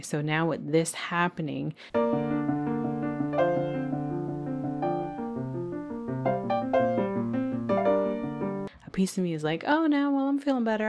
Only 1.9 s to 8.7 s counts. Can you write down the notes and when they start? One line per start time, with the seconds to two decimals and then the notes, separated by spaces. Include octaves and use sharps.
1.94 A#3 A#4 D5
2.13 D3
2.31 D4
2.48 D3
2.67 A#3
2.84 D3
3.03 D4
3.20 D3
3.33 D5
3.38 F3 C5 F5
3.56 D3
3.74 C4
3.92 D3
4.10 F3
4.28 D3
4.46 C4
4.64 D3
4.82 F3 D5 G5
5.00 D4
5.18 A#3
5.36 C3
5.54 F3
5.72 D4
5.90 A#3
6.08 C3
6.25 G3 C5 F5
6.43 A#2
6.50 D5 G5
6.62 C4
6.73 C5 F5
6.79 A#2
6.97 G3
7.15 A#2
7.33 C4
7.52 A#2
7.69 G3 D5
7.77 F5
7.85 D4 A#4 D5
8.05 A#3
8.23 D3
8.41 G3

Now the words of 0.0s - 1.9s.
So now with this happening,